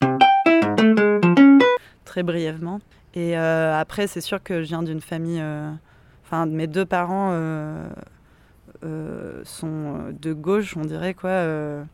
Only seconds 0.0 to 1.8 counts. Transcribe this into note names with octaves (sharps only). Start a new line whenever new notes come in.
C3
G5
E4
G#2
A3
G#3
F3
C#4
B4